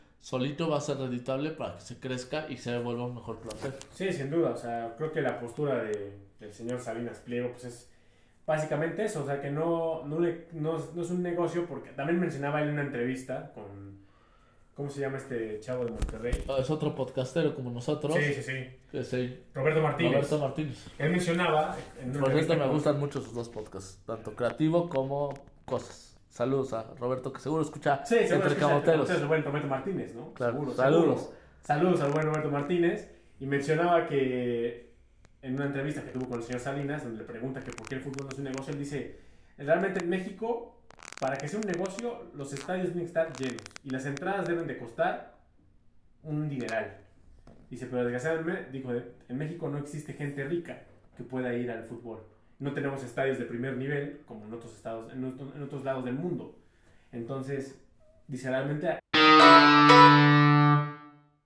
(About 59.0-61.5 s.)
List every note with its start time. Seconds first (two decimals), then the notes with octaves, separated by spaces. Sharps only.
59.14 D#3
59.39 D3 F#4 B4 E5
59.89 F#4 B4 E5